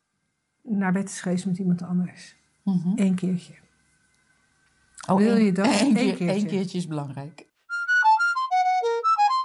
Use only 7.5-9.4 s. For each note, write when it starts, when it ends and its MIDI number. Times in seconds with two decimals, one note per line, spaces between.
7.70 7.83 89
7.86 8.01 90
8.03 8.16 81
8.18 8.30 89
8.35 8.45 84
8.50 8.61 78
8.63 8.79 78
8.82 8.98 70
9.03 9.15 88
9.17 9.26 80
9.28 9.40 84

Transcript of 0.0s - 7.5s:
naar bed is geweest met iemand anders. Mm Eén keertje. Oh, Wil je dat? Eén keer, keertje. keertje is belangrijk.